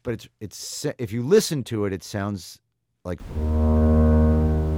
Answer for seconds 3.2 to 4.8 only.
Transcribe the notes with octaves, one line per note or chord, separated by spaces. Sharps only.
D#2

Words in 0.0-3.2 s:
but it's it's if you listen to it, it sounds like